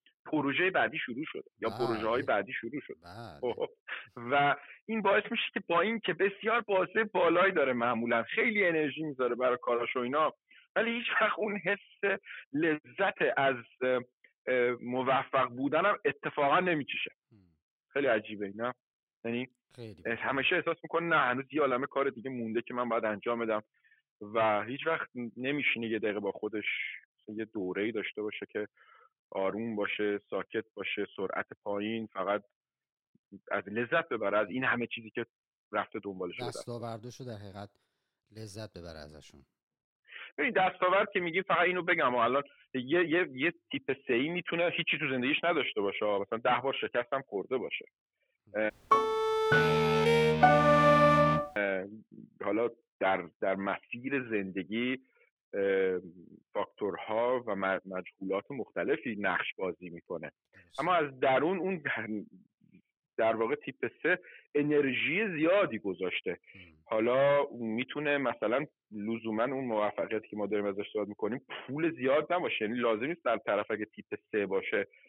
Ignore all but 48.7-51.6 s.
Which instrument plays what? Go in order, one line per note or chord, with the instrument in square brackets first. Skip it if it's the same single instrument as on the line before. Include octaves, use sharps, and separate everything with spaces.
[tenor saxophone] A4 [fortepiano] C#6
[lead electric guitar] D#2 [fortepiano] F#6
[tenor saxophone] A#4
[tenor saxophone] D4 [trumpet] D5 [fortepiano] F#5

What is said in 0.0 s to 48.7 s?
پروژه بعدی شروع شده یا بله. پروژه های بعدی شروع شده. بله. خب. و این باعث میشه که با این که بسیار بازه بالایی داره معمولا خیلی انرژی می‌ذاره برای کاراش و اینا ولی هیچ وقت اون حس لذت از موفق بودنم اتفاقا نمیچشه خیلی عجیبه اینا. یعنی همیشه احساس می‌کنه نه هنوز یه عالمه کار دیگه مونده که من باید انجام بدم. و هیچ وقت نمیشینه یه دقیقه با خودش. یه دوره ای داشته باشه که آروم باشه ساکت باشه سرعت پایین فقط از لذت ببره از این همه چیزی که رفته دنبالش دستاوردشو در حقیقت لذت ببره ازشون. ببین دستاورد که میگی فقط اینو بگم و الان یه یه یه تیپ سی می‌تونه هیچی تو زندگیش نداشته باشه. مثلا ده بار شکستم خورده باشه.